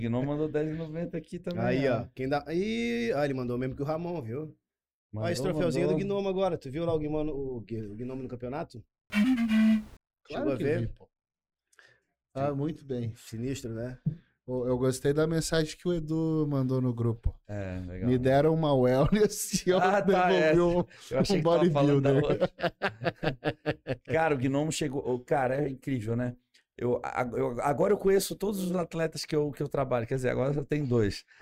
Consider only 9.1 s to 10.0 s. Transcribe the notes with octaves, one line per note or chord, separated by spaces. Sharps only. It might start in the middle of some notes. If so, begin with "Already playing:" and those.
G#3
C4
A#3
A3